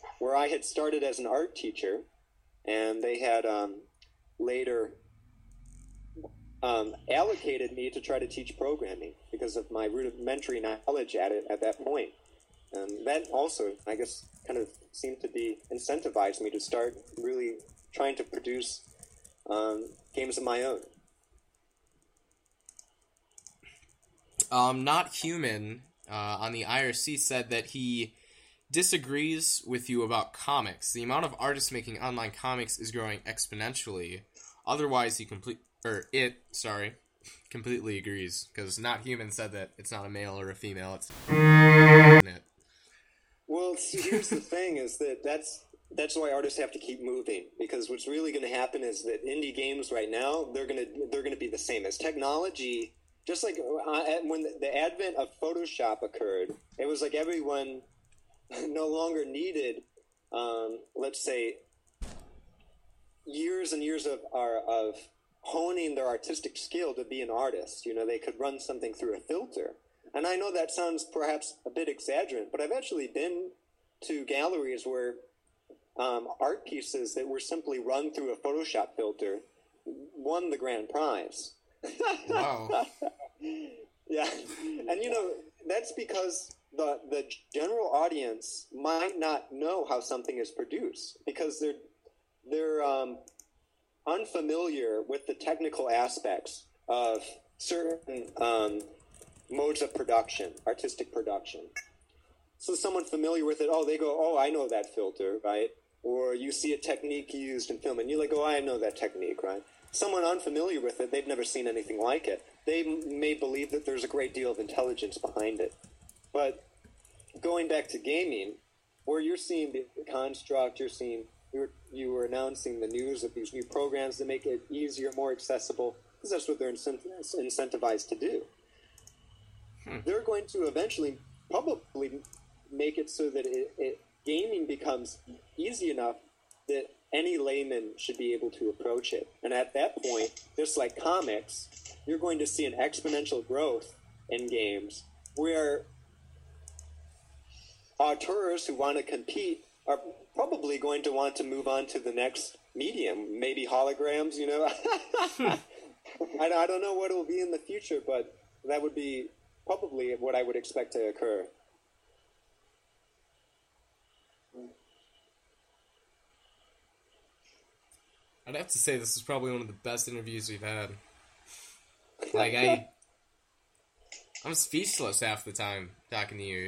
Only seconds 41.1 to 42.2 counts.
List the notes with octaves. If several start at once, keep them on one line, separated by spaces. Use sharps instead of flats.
D#3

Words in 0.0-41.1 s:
where I had started as an art teacher, and they had um, later um, allocated me to try to teach programming because of my rudimentary knowledge at it at that point. And that also, I guess, kind of seemed to be incentivized me to start really trying to produce um, games of my own. Um, not human uh, on the IRC said that he disagrees with you about comics. The amount of artists making online comics is growing exponentially. Otherwise, he complete or it sorry completely agrees because not human said that it's not a male or a female; it's